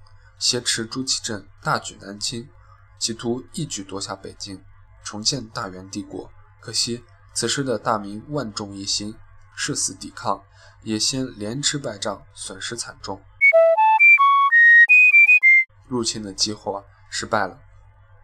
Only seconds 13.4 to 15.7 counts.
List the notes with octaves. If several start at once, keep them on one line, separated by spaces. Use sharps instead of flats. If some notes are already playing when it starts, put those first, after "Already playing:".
C#7
E5
A5
D7
C#6
A#6
D#7
D7
D#7
C7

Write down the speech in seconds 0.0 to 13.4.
挟持朱祁镇，大举南侵，企图一举夺下北京，重建大元帝国。可惜此时的大明万众一心，誓死抵抗，也先连吃败仗，损失惨重，